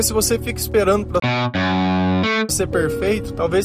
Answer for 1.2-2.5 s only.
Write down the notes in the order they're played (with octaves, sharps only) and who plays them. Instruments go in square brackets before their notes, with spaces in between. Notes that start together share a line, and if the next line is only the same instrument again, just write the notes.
[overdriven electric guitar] B2
F#2
A3